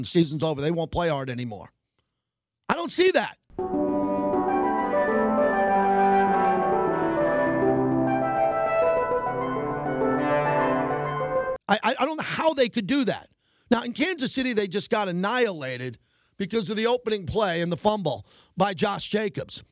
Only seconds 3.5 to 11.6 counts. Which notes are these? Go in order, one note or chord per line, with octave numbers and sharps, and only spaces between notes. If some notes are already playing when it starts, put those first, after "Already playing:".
G3 B3 F#4
D4
D4
D4
D4
F#4
A3 C4 G5
B5
G3 B3 B5
D5
A3 C4 A4
A4
G3 B3 D5
G5
G3 B3 G5
G5
G5
G5
F#3 A3 F#4
G5
E3 G3 F#4
A4
D3 F#3 E4
E4
C3 E3 D5
D5
C3 E4
G4
E4
E4
D3 G5
E5
G5
E5
E5
B4
B4
B4
C3 E3 F#5
C6
D3 A4
F#5
C3 F#5
A4
D3 A4
D5
C3 E3 A5
C6
D3 F#5
F#5
C6
C5
C5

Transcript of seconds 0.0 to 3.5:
The season's over. They won't play hard anymore." I don't see that.